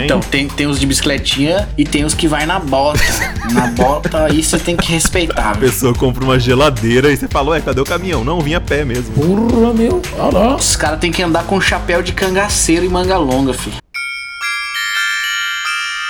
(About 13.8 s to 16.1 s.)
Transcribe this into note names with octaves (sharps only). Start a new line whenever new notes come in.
F6 C#7 D7
D6 F6 G#6 C7 D7
A6 A#6 G7
F6 G6 A6 E7 G7
F#7
D#6 F6 D7 E7